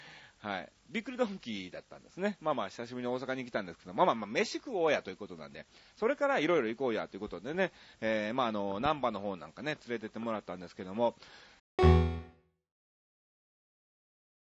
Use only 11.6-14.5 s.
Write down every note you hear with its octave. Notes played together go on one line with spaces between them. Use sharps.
E2 F#4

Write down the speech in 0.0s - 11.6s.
はい。びっくりドンキーだったんですね。まあまあ、久しぶりに大阪に来たんですけど、まあまあまあ、飯食おうやということなんで、それからいろいろ行こうやということでね、えー、まああの、南波の方なんかね、連れてってもらったんですけども、